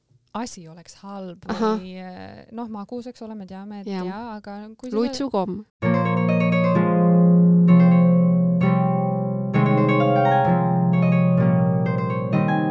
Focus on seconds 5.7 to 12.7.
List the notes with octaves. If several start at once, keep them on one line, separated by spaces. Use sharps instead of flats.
A#2 F3 A#3 C#5
C5
C#5
C#5
D#5
C#5
C#5
C5
F3 G#3 C#4
C3 F3 C4 C#5
C5
C#5
C3 G3 C4 C#5
C3 D#3 G#3 C4 C#5
C#5
C5
C#5
F5
G5
A#5
G#5
C3 F3 C4
C#5
D#5
C#5
A#2 G3 A#3 C#4
C5
C5
C#5
D#3 G3 C4 D#5
G#5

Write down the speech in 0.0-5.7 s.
asi oleks halb Aha. või eh, noh, magus, eks ole, me teame, et ja. jaa, aga kui luitsukomm.